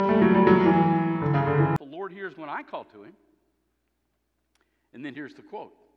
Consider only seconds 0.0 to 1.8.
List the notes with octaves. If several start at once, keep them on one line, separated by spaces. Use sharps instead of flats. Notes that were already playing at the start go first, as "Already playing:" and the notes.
Already playing: G3
A3
F#3
G3
F#3
E3
D3
C#3
D3
E3